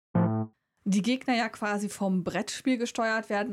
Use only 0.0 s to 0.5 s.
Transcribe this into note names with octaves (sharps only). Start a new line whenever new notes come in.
A2 F3